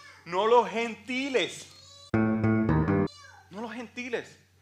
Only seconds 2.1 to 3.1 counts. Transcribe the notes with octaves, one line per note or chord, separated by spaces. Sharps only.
A2
A2
D#2
G2